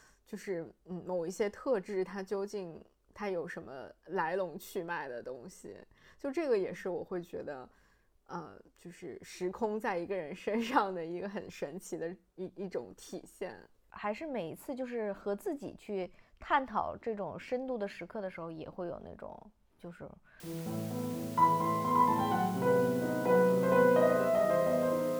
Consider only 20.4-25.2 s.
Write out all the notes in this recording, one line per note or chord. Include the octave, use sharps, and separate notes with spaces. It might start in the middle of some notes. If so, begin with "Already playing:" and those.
E3
A2
B3
A2
E3 B5
A2 C6
B3 C6
B5
A2 A5
G5
F#3 F#5
C3
B4
B3
D#4
F#3 B4
C3
C5
B3 B4
D#4 D#5
D#5
G3 E5
D#5
E3
C5
B3 D#5
C5
D#4